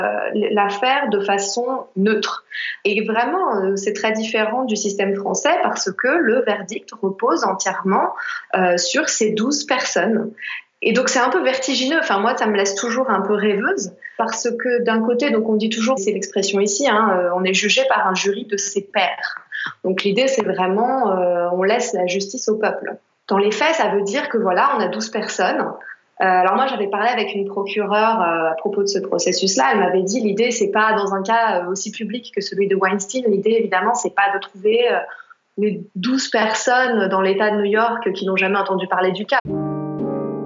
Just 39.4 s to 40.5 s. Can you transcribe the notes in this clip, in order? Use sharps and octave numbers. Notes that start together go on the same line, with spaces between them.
D3 G3 D#4 G4
A3 A#3 C#4 G4 G#4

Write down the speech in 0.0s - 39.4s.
l'affaire de façon neutre. Et vraiment, c'est très différent du système français parce que le verdict repose entièrement sur ces 12 personnes. Et donc c'est un peu vertigineux. Enfin moi ça me laisse toujours un peu rêveuse parce que d'un côté donc on dit toujours c'est l'expression ici hein, euh, on est jugé par un jury de ses pairs. Donc l'idée c'est vraiment euh, on laisse la justice au peuple. Dans les faits ça veut dire que voilà on a 12 personnes. Euh, alors moi j'avais parlé avec une procureure à propos de ce processus-là. Elle m'avait dit l'idée c'est pas dans un cas aussi public que celui de Weinstein. L'idée évidemment c'est pas de trouver les 12 personnes dans l'État de New York qui n'ont jamais entendu parler du cas,